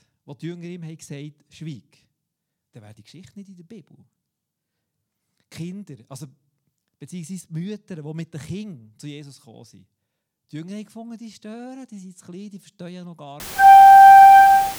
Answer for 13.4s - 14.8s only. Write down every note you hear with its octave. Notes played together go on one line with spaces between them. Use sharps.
G5